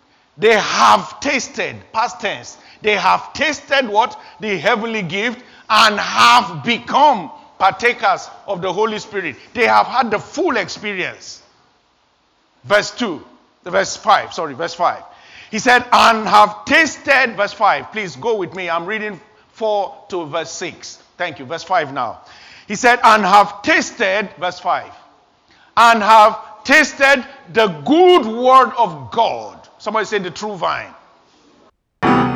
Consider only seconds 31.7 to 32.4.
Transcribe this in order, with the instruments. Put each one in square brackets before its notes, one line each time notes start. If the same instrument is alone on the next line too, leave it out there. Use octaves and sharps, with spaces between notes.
[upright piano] D2 C3 E3 G3 B3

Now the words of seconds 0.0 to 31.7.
They have tasted, past tense, they have tasted what? The heavenly gift and have become partakers of the Holy Spirit. They have had the full experience. Verse 2, verse 5, sorry, verse 5. He said, and have tasted, verse 5. Please go with me. I'm reading 4 to verse 6. Thank you. Verse 5 now. He said, and have tasted, verse 5, and have tasted the good word of God. Somebody say the true vine